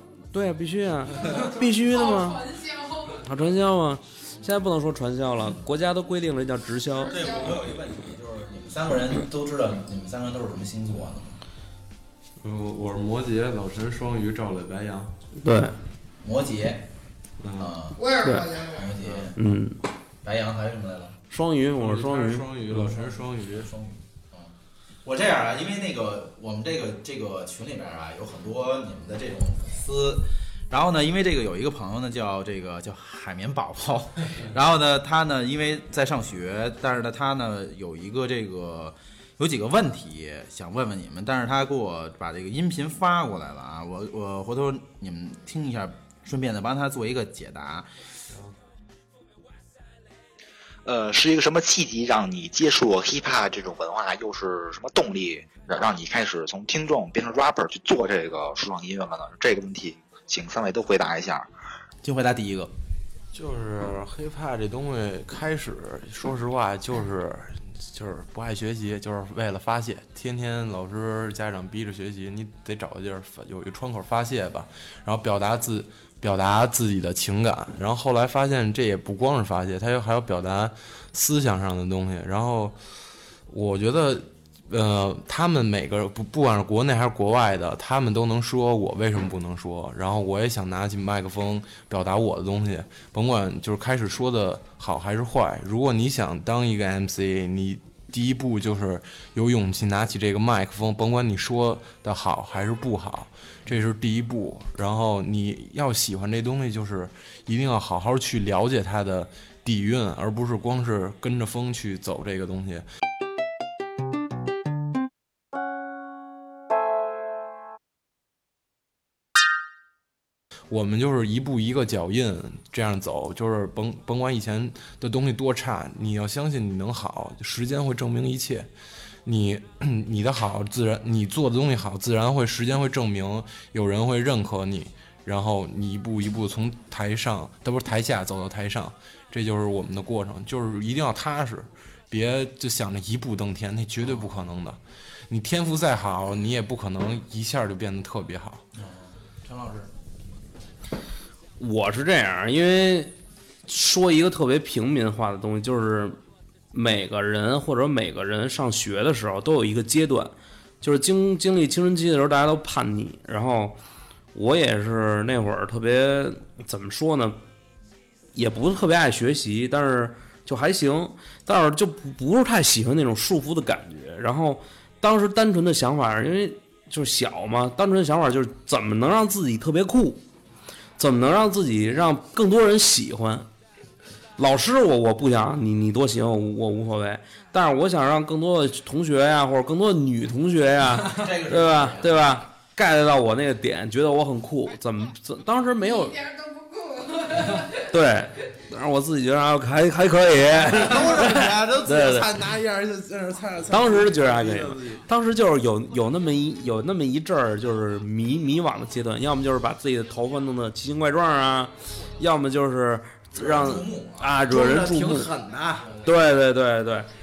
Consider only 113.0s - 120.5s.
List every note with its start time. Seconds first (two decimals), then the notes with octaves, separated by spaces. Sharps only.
113.03 G5
113.21 G4
113.38 E5
113.60 F5
113.80 G4
113.98 C3
114.13 D4
114.31 B1
114.47 G4
114.66 D3
114.95 C4
115.53 C#4 F#5
116.70 A3 C5 E5 G#5
119.35 D#6 F6 G6 A6 A#6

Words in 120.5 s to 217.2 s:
我们就是一步一个脚印这样走，就是甭甭管以前的东西多差，你要相信你能好，时间会证明一切。你你的好自然，你做的东西好，自然会时间会证明，有人会认可你，然后你一步一步从台上，它不是台下走到台上，这就是我们的过程，就是一定要踏实，别就想着一步登天，那绝对不可能的。你天赋再好，你也不可能一下就变得特别好。陈老师，我是这样，因为说一个特别平民化的东西，就是每个人或者每个人上学的时候都有一个阶段，就是经经历青春期的时候，大家都叛逆。然后我也是那会儿特别怎么说呢，也不是特别爱学习，但是就还行，但是就不不是太喜欢那种束缚的感觉。然后当时单纯的想法，因为就是小嘛，单纯的想法就是怎么能让自己特别酷，怎么能让自己让更多人喜欢。老师我我不想你你多喜欢我我无所谓，但是我想让更多的同学呀，或者更多的女同学呀，这 个对吧？对吧？get 到我那个点，觉得我很酷，怎么怎当时没有一点都不酷。对，但是我自己觉得还还还可以，都都自拿一样就在那菜菜。当时觉得还可以，当时就是有有那么一有那么一阵儿，就是迷迷惘的阶段，要么就是把自己的头发弄得奇形怪状啊，要么就是让啊惹人注挺目，狠的，对对对对，